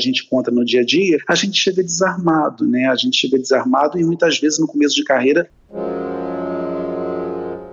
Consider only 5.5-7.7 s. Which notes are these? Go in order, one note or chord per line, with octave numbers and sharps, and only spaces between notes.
F#2 F3 F#3 G#3